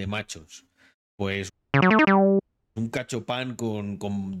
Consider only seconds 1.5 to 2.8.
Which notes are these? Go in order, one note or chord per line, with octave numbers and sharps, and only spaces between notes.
C#3
F#3
A3
D#4
G3